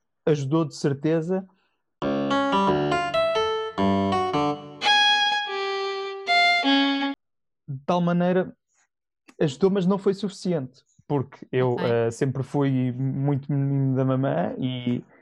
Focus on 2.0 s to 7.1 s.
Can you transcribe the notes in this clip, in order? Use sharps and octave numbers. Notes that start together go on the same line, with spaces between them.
C#2
C#4
G3
D2
F4
E5
A4
G2
F#4
D3
G#5
G4
F5
C#4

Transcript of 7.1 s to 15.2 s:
de tal maneira, ajudou, mas não foi suficiente, porque eu eh, sempre fui muito menino da mamã e,